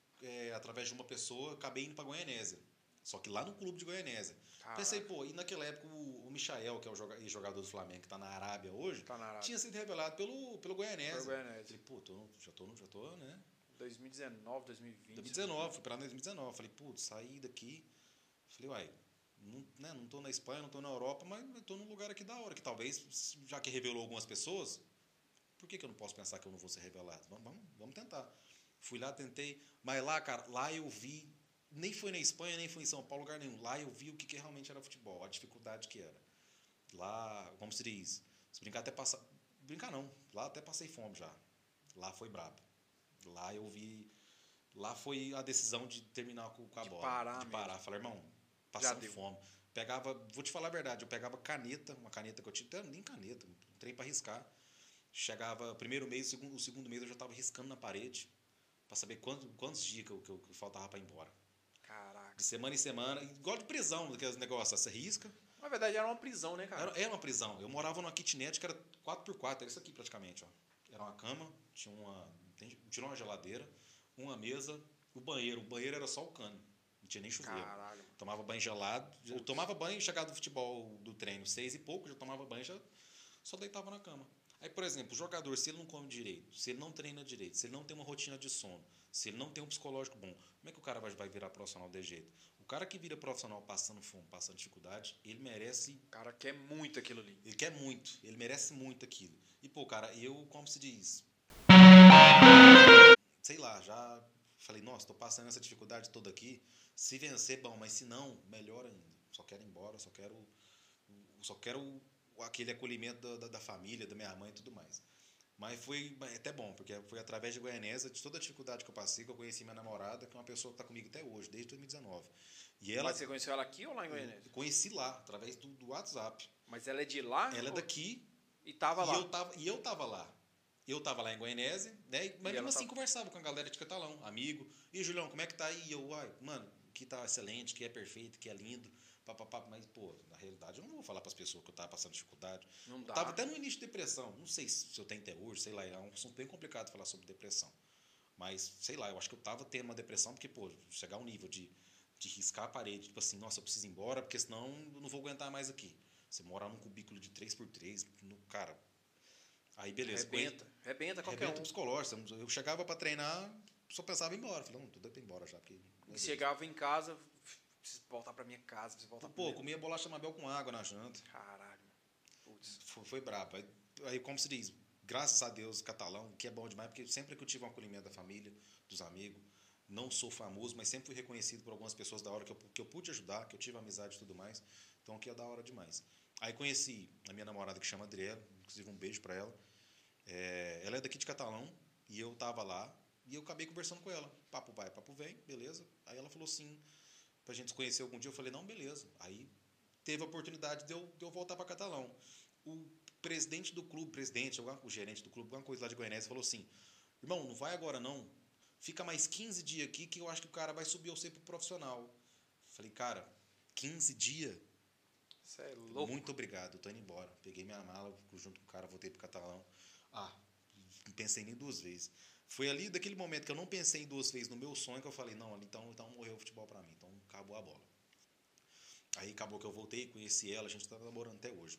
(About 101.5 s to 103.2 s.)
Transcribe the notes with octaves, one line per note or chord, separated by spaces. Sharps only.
F#3
G5 A#5
C4 B4
C5
A#4